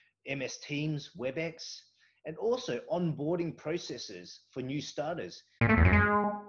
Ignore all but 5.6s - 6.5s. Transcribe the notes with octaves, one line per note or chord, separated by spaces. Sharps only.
A#2
A3
E2
F#2
G#3